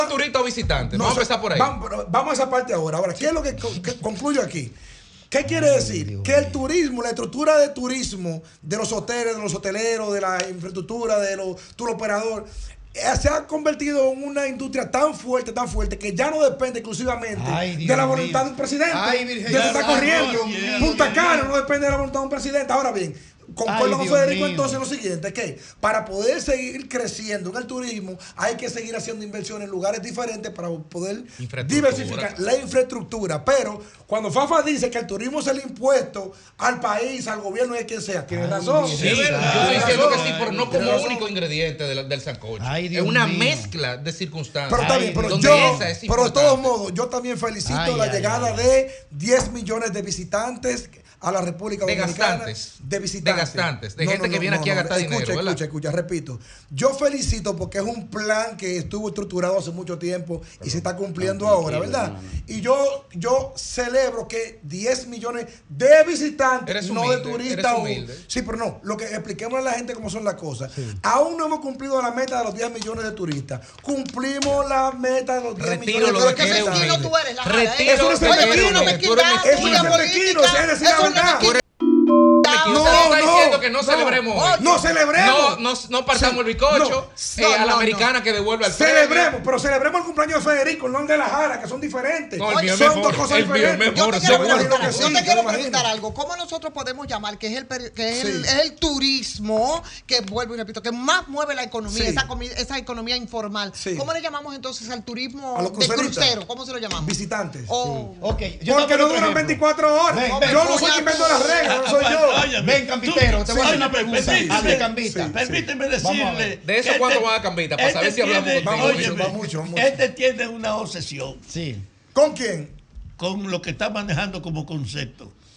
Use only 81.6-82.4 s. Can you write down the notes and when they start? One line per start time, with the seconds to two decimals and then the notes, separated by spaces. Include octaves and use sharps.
81.80 B3 D4 E4 F4
82.07 B3 E4 D5 C6